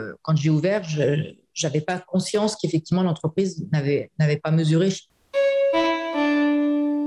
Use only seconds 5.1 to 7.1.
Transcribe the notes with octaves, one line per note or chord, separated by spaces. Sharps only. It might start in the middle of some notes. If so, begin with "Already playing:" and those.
C#5
E4
D4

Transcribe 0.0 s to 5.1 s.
quand j'ai ouvert, je, j'avais pas conscience qu'effectivement l'entreprise n'avait n'avait pas mesuré